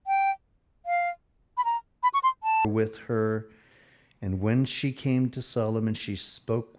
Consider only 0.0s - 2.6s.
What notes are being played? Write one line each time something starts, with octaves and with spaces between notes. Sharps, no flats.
G5
F5
B5
A#5
B5
C#6
C6
A5